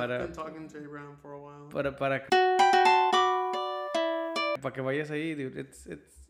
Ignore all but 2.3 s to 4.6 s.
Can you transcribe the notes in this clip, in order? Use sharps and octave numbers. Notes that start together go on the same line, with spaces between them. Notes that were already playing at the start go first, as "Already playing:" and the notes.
F#4
G5 B5
F#4
A5 C6
F#4 B5 D6
D5
E4
D5